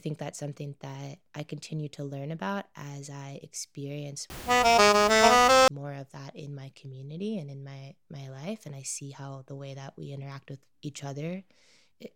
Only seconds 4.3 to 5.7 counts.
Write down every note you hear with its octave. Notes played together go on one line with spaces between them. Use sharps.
B3
A#3
G#3
G#3
A3
A#3
B3
C4